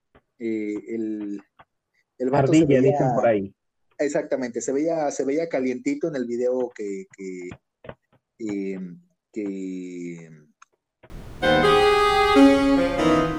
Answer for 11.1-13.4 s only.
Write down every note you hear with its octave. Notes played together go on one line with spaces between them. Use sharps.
D#2 G3 B3 F4 C5 F#5
G4 G#4
C#4
F3
D#3 E3 B3 C#4 D#4 F4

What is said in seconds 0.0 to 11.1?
eh, el, el vato se veía, por ahí. Exactamente, se veía, se veía calientito en el video que, que, eh, que,